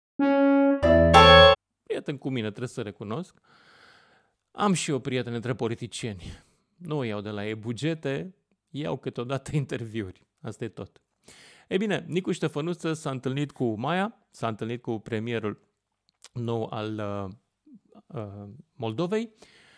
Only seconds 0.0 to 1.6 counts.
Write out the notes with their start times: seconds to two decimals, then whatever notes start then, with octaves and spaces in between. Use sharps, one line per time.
0.19 C#4
0.83 E2 E4 G#4 D5
1.14 A4 C5 C#5 G5